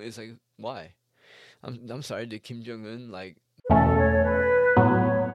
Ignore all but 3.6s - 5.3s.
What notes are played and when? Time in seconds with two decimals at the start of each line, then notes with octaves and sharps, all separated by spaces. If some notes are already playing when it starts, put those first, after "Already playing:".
3.65 B4
3.70 E2 B2 A3 C#4 A4
3.97 C#5
4.23 B4
4.76 A2 F#3 B3 C#5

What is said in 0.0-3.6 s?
It's like why? I'm I'm sorry. Did Kim Jong Un like